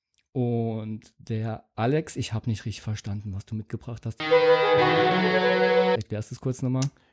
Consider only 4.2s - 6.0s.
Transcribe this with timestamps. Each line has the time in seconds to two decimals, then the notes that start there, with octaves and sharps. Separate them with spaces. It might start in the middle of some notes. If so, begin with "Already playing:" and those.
Already playing: D#3
4.30 B4
4.46 B4
4.61 G#4
4.78 D#3 F#4
4.89 E3
4.94 F#4
5.00 F#3
5.10 F#3 F#4
5.21 A4
5.32 C#5
5.42 B4
5.57 B4
5.74 B4